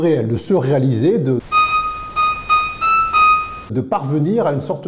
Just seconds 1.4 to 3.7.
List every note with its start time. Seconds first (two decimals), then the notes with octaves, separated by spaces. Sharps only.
1.52 D#6
2.16 D#6
2.49 D#6
2.81 E6
3.14 D#6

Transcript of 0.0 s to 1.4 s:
réel, de se réaliser, de,